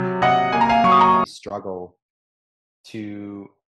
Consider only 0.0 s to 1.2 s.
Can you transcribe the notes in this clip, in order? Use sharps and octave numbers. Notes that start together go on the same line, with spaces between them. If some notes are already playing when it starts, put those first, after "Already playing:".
Already playing: C3 F#3
C3 D#5 F#5
A#3 G#5
A#5
F5 G#5
F#3 C#6
D#6
A#5 C#6